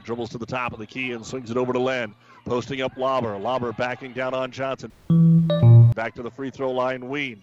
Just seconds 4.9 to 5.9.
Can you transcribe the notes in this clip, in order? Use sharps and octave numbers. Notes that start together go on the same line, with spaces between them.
E3
D5
A#2